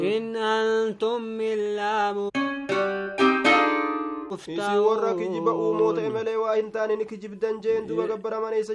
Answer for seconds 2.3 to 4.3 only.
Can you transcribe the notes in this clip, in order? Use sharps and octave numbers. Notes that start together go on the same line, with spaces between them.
C#4
G3 F#4
C4 D#4 G4 G5
D4 D#4 F4 G#4 A4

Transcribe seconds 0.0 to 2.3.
إن أنتم إلا